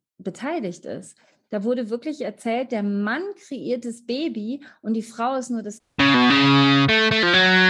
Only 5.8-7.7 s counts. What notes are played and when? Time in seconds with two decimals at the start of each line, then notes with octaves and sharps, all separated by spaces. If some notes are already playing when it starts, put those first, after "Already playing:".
6.00 C#3
6.14 B2
6.30 C#3
6.89 A3
7.11 A3
7.23 F3
7.34 F#3